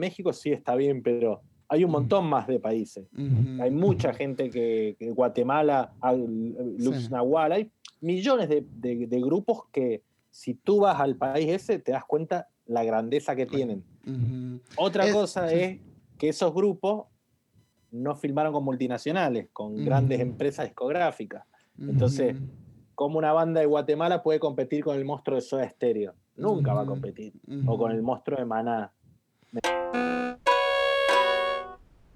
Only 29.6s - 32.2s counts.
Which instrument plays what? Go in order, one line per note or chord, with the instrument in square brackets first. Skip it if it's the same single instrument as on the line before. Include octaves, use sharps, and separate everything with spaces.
[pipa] F3 C4
[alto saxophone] B3
[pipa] B4 F#5 [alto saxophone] C#5
[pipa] G3 B3 F#4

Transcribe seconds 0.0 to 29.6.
México sí está bien, pero hay un montón más de países. Hay mucha gente que, Guatemala, Lux Nahual, hay millones de, grupos que si tú vas al país ese te das cuenta la grandeza que tienen. Otra cosa es que esos grupos no filmaron con multinacionales, con grandes empresas discográficas. Entonces, ¿cómo una banda de Guatemala puede competir con el monstruo de Soda Stereo? Nunca va a competir. O con el monstruo de Maná. ¿Me